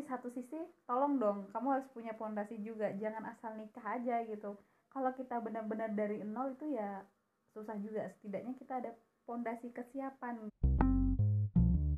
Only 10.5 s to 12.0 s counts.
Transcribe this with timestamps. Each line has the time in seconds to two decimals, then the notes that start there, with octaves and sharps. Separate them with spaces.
10.63 C2
10.78 F#1 C3 C4
11.19 G#2
11.56 C2 B2 F3
11.74 D2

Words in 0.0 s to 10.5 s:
di satu sisi tolong dong kamu harus punya pondasi juga jangan asal nikah aja gitu. Kalau kita benar-benar dari nol itu ya susah juga setidaknya kita ada pondasi kesiapan